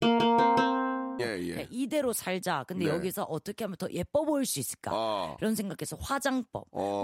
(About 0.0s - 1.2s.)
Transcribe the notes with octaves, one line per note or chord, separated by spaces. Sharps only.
A#3
A#3
C4
C4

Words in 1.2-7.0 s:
예, 예. 이대로 살자. 근데 네. 여기서 어떻게 하면 더 예뻐 보일 수 있을까? 아. 이런 생각해서 화장법, 어.